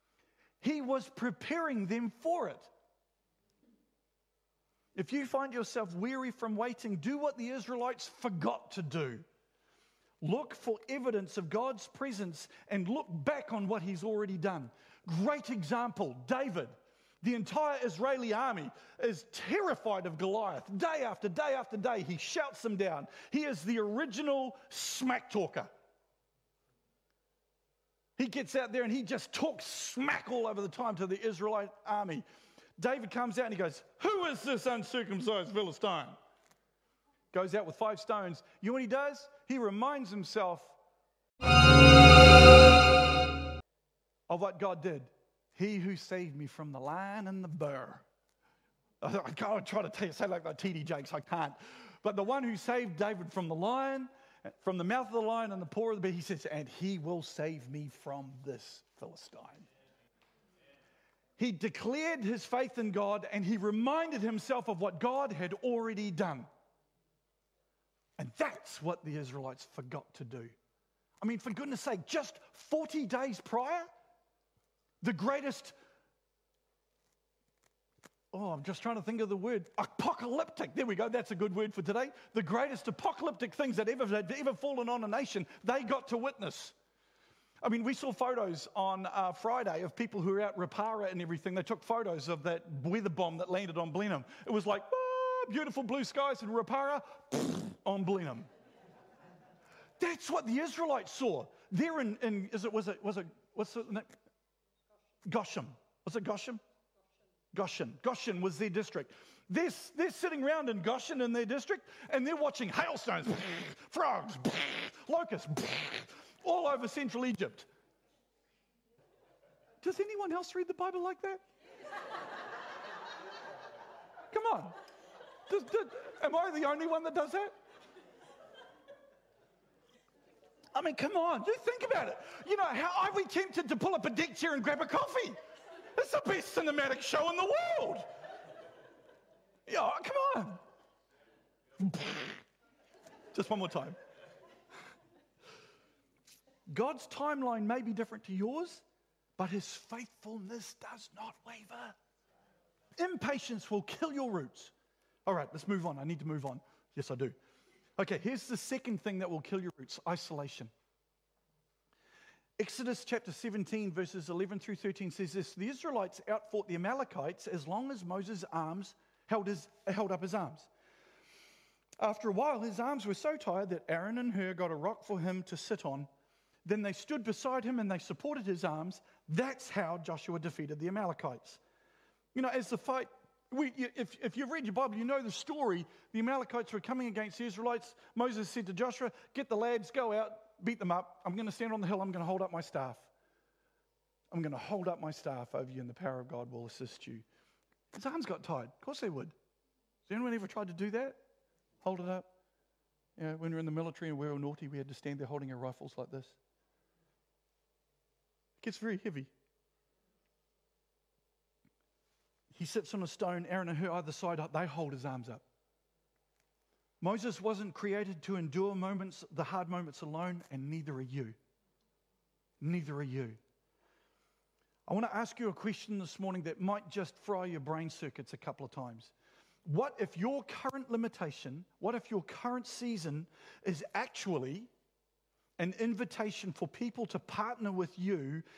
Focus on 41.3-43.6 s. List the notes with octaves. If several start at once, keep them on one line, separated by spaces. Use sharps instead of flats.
D#2 C#3 C5 F#5 D#6 F6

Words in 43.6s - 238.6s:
of what God did. He who saved me from the lion and the bear. I can't try to say like the TD Jakes, I can't. But the one who saved David from the lion, from the mouth of the lion and the paw of the bear, he says, and he will save me from this Philistine. He declared his faith in God and he reminded himself of what God had already done. And that's what the Israelites forgot to do. I mean, for goodness sake, just 40 days prior, the greatest, oh, I'm just trying to think of the word, apocalyptic. There we go, that's a good word for today. The greatest apocalyptic things that ever had ever fallen on a nation, they got to witness. I mean, we saw photos on uh, Friday of people who were out Rapaura and everything. They took photos of that weather bomb that landed on Blenheim. It was like, oh, beautiful blue skies in Rapaura, on Blenheim. That's what the Israelites saw. There in, in is it, was it, was it, what's the name? Goshen. Was it Goshen? Goshen. Goshen was their district. They're, they're sitting around in Goshen in their district and they're watching hailstones, frogs, locusts, all over central Egypt. Does anyone else read the Bible like that? Come on. Does, does, am I the only one that does that? I mean, come on, you think about it. You know, how are we tempted to pull up a deck chair and grab a coffee? It's the best cinematic show in the world. Yeah, come on. Just one more time. God's timeline may be different to yours, but his faithfulness does not waver. Impatience will kill your roots. All right, let's move on. I need to move on. Yes, I do. Okay, here's the second thing that will kill your roots isolation. Exodus chapter 17, verses 11 through 13 says this The Israelites outfought the Amalekites as long as Moses' arms held, his, held up his arms. After a while, his arms were so tired that Aaron and Hur got a rock for him to sit on. Then they stood beside him and they supported his arms. That's how Joshua defeated the Amalekites. You know, as the fight we, if, if you've read your Bible, you know the story. The Amalekites were coming against the Israelites. Moses said to Joshua, Get the lads, go out, beat them up. I'm going to stand on the hill. I'm going to hold up my staff. I'm going to hold up my staff over you, and the power of God will assist you. His arms got tired. Of course they would. Has anyone ever tried to do that? Hold it up? You know, when we were in the military and we were naughty, we had to stand there holding our rifles like this. It gets very heavy. He sits on a stone, Aaron and Hur either side, they hold his arms up. Moses wasn't created to endure moments, the hard moments alone, and neither are you. Neither are you. I want to ask you a question this morning that might just fry your brain circuits a couple of times. What if your current limitation, what if your current season is actually an invitation for people to partner with you